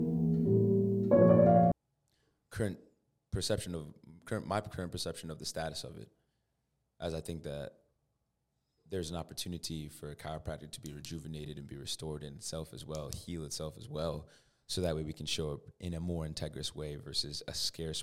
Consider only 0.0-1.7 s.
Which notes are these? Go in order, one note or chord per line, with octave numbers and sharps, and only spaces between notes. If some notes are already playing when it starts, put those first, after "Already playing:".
Already playing: E2 E3 A#3
A2 G3 A#3
A#2 F3 A3 C#5
D5
F5